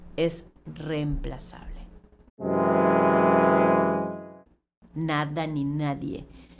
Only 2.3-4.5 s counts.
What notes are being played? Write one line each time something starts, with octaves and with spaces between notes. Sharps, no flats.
F#2 C3 E3 G#3